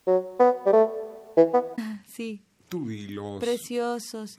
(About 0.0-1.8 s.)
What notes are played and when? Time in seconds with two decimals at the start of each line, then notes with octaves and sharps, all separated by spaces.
0.07 F#3
0.40 B3
0.66 G3
0.73 A3
1.37 E3
1.54 B3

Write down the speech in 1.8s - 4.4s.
Sí, Tú dilos. preciosos.